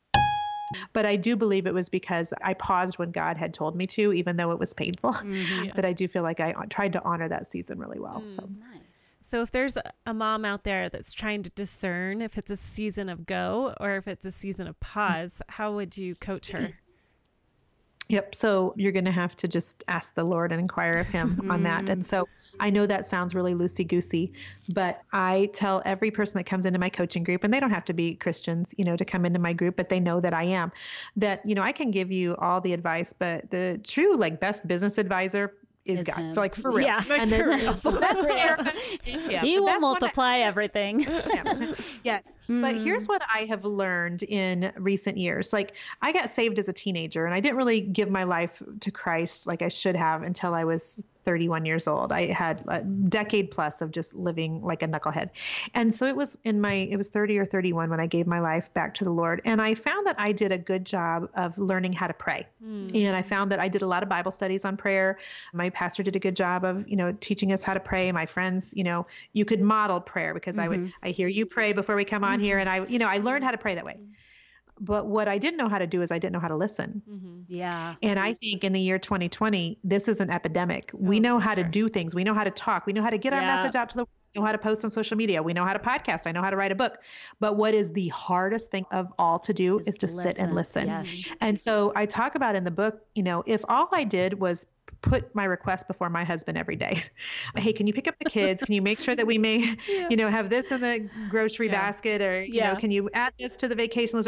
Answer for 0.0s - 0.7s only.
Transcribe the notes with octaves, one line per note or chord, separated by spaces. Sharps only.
G#5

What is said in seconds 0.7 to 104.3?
But I do believe it was because I paused when God had told me to, even though it was painful. Mm-hmm. But I do feel like I tried to honor that season really well. Mm. So Nice. So if there's a mom out there that's trying to discern if it's a season of go or if it's a season of pause, how would you coach her? Yep. So you're going to have to just ask the Lord and inquire of Him on that. And so I know that sounds really loosey goosey, but I tell every person that comes into my coaching group, and they don't have to be Christians, you know, to come into my group, but they know that I am, that, you know, I can give you all the advice, but the true, like, best business advisor is, Is God. him. Like, for real. Yeah. and then the best therapist, yeah, he will best one to- multiply everything. yeah. yes. But mm-hmm. here's what I have learned in recent years. Like, I got saved as a teenager, and I didn't really give my life to Christ like I should have until I was 31 years old. I had a decade plus of just living like a knucklehead. And so it was in my, it was 30 or 31 when I gave my life back to the Lord. And I found that I did a good job of learning how to pray. Hmm. And I found that I did a lot of Bible studies on prayer. My pastor did a good job of, you know, teaching us how to pray. My friends, you know, you could model prayer because I would, mm-hmm. I hear you pray before we come on here. Mm-hmm. And I, you know, I learned how to pray that way. Mm-hmm. But what I didn't know how to do is I didn't know how to listen. Mm-hmm. yeah. And I think in the year 2020, this is an epidemic. We oh, know how to do things. We know how to talk. We know how to get our message out to the world. We know how to post on social media. We know how to podcast. I know how to write a book. But what is the hardest thing of all to do is, to sit and listen. Yes. And so I talk about in the book, you know, if all I did was put my request before my husband every day. hey, can you pick up the kids? Can you make sure that we may, you know, have this in the grocery basket or, you Yeah. know, can you add this to the vacation list?